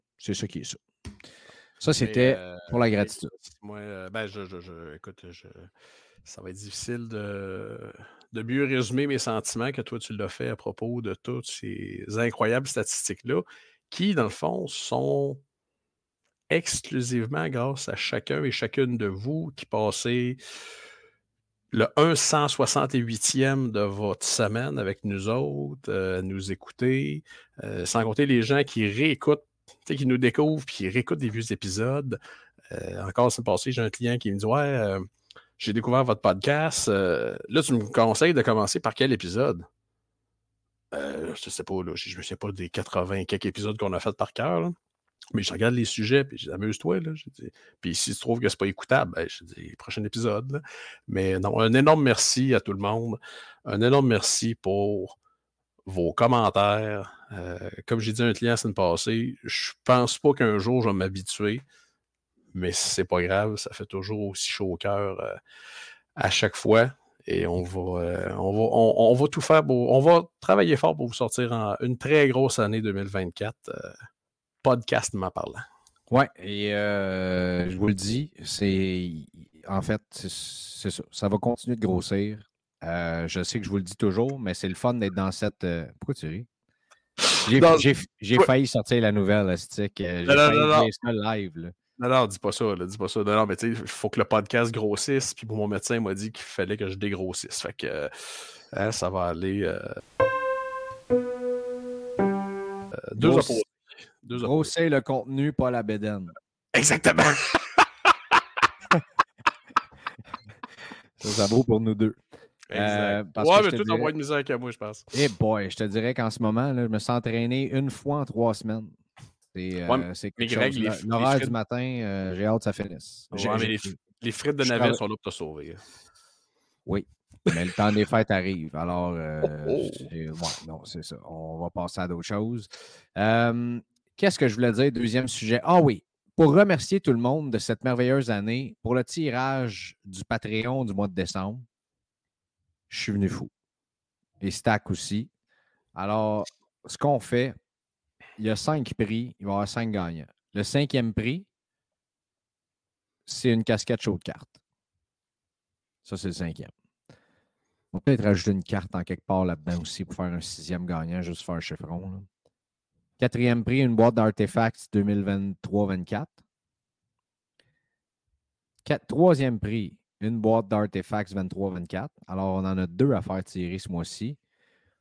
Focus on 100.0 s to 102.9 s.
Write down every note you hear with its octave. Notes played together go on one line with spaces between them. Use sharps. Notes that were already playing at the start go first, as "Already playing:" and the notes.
C5
B3
G3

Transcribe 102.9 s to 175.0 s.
deux opposés. Deux opposés. Grossir le contenu, pas la bédaine. Exactement. Ça, ça vaut pour nous deux. Euh, parce ouais, que mais tout dirais- en moins de misère qu'à moi, je pense. Eh boy, je te dirais qu'en ce moment, là, je me suis entraîné une fois en trois semaines. C'est euh, Ouais, quelque chose. les L'horaire du matin, euh, j'ai hâte que ça finisse. J'ai- Ouais, mais j'ai- les, les frites de travaille- sont là pour te sauver. Oui, mais le temps des fêtes arrive. Alors, euh, Oh, oh. ouais, non, c'est ça. On va passer à d'autres choses. Euh, Qu'est-ce que je voulais dire? Deuxième sujet? Ah oui, pour remercier tout le monde de cette merveilleuse année, pour le tirage du Patreon du mois de décembre, je suis venu fou. Et Stack aussi. Alors, ce qu'on fait, il y a cinq prix, il va y avoir cinq gagnants. Le cinquième prix, c'est une casquette chaude carte. Ça, c'est le cinquième. On peut peut-être rajouter une carte en quelque part là-dedans aussi pour faire un sixième gagnant, juste faire un chiffron. là. Quatrième prix, une boîte d'artefacts 2023-24. Troisième prix, une boîte d'artefacts 23-24. Alors, on en a deux à faire tirer ce mois-ci.